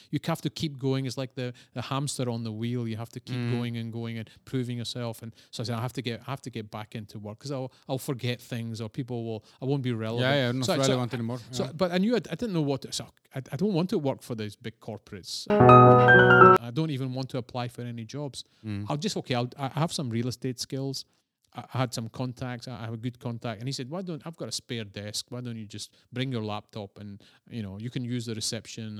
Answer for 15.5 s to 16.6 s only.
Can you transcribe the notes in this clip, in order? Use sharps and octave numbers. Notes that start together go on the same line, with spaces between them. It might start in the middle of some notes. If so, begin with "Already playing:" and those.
Already playing: G#3
B2
D#6
B3
G6
F#3
F#6
F6
F#3 E6